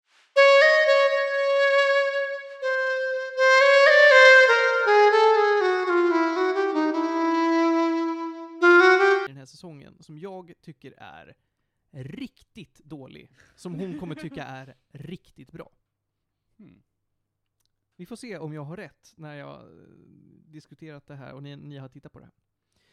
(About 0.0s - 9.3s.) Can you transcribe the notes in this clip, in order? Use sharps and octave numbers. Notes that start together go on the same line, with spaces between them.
C#5
D#5
C#5
C#5
C5
C5
C#5
D#5
D5
C5
A#4
G#4
A4
G#4
F#4
F#4
F4
E4
F#4
G4
D#4
E4
F4
F#4
G4